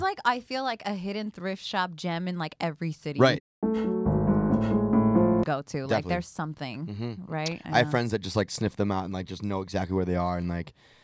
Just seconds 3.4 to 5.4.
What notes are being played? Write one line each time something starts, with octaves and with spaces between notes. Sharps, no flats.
A3
F#3
G#1
G#2
A2
G#3
A2
F3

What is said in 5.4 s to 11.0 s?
go to. Like there's something, Mhm. right? I have friends that just like sniff them out and like just know exactly where they are, and like